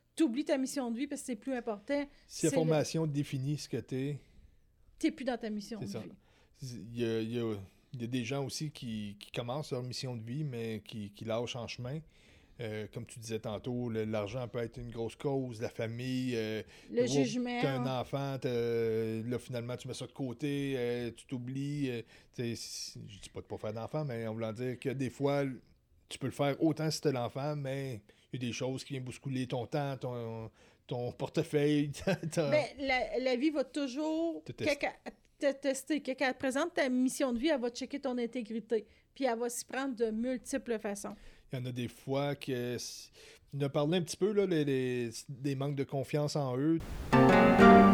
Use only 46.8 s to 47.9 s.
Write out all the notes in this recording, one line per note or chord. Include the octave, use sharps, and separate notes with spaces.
C3 A#3 G5 A5
F#3 G#3
G2 G3 A#3 G4 F5 D6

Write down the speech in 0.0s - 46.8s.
tu oublies ta mission de vie parce que c'est plus important. Si la formation définit ce que tu es. Tu n'es plus dans ta mission de vie. Il y a, il, y a, il y a, des gens aussi qui, qui, commencent leur mission de vie, mais qui, qui lâchent en chemin. Euh, comme tu disais tantôt, l'argent peut être une grosse cause, la famille. Euh, le jugement. Tu as un enfant, là, finalement, tu mets ça de côté, euh, tu t'oublies. je dis pas de pas faire d'enfant, mais en voulant dire que des fois, tu peux le faire autant si tu l'enfant, mais il y a des choses qui viennent bousculer ton temps, ton, ton portefeuille. Ben, la, la, vie va toujours te tester. Te tester. Quand elle présente ta mission de vie, elle va checker ton intégrité. Puis elle va s'y prendre de multiples façons. Il y en a des fois que. On a parlé un petit peu des manques de confiance en eux.